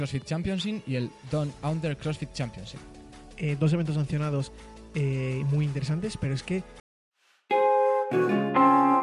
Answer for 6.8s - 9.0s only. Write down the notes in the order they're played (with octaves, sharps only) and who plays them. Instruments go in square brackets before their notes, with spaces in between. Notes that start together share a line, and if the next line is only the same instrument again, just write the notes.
[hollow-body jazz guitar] G#4 [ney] C5
[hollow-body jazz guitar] B2 D3 E3 [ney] F#4
[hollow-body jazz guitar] C#3 F4 [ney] G#3
[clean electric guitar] F3 C4 [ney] C#4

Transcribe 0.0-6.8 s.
CrossFit Championship y el Down Under CrossFit Championship. Eh, dos eventos sancionados eh, muy interesantes, pero es que